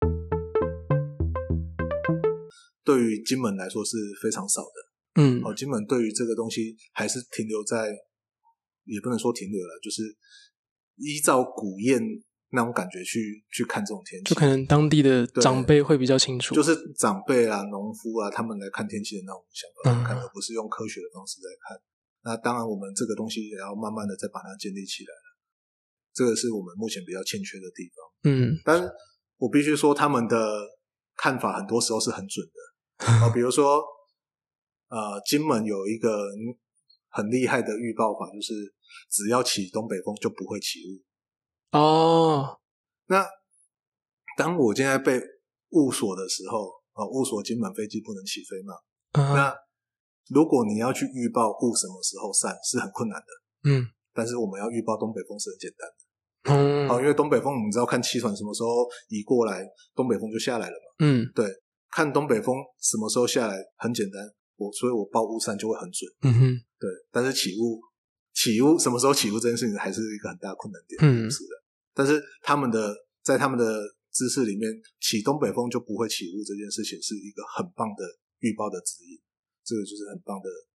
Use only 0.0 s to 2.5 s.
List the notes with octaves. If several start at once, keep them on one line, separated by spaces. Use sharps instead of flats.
E2 A4
E2 A4
A4
E2 C5
D3 C5
E2
C5
E2
E2 C5
D5
E3 C5
A4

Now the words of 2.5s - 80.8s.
对于金门来说是非常少的。嗯，哦，金门对于这个东西还是停留在，也不能说停留了，就是依照古谚。那种感觉去去看这种天气，就可能当地的长辈会比较清楚，就是长辈啊、农夫啊，他们来看天气的那种想法来看，嗯、而不是用科学的方式在看。那当然，我们这个东西也要慢慢的再把它建立起来了。这个是我们目前比较欠缺的地方。嗯，但我必须说，他们的看法很多时候是很准的。啊，比如说，呃，金门有一个很厉害的预报法，就是只要起东北风就不会起雾。哦，那当我现在被雾锁的时候，啊，雾锁金门飞机不能起飞嘛？嗯、那如果你要去预报雾什么时候散，是很困难的。嗯，但是我们要预报东北风是很简单的。嗯，好，因为东北风，你知道看气团什么时候移过来，东北风就下来了嘛。嗯，对，看东北风什么时候下来很简单，我所以我报雾山就会很准。嗯哼，对，但是起雾起雾什么时候起雾这件事情还是一个很大的困难点。嗯，是的。但是他们的在他们的知识里面，起东北风就不会起雾这件事情是一个很棒的预报的指引，这个就是很棒的